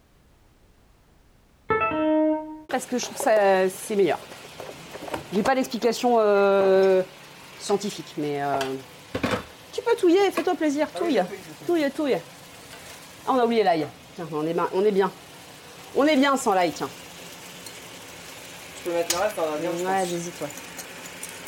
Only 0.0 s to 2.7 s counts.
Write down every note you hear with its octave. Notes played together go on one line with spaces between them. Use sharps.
A4
E5
D#4